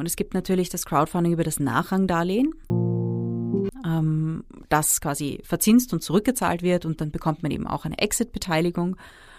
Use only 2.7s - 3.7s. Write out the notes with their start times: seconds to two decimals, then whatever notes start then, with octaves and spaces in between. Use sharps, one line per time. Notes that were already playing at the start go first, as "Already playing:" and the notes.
Already playing: A#2 F3
3.53 G3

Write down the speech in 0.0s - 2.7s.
Und es gibt natürlich das Crowdfunding über das Nachrangdarlehen,